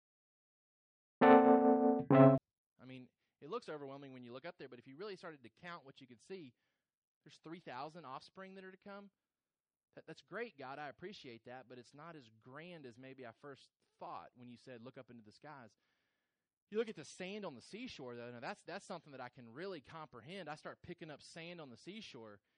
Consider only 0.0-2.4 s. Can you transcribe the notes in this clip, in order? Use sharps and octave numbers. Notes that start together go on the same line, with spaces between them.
A#3 C4 A4 D5 F#5
C#3 C4 E5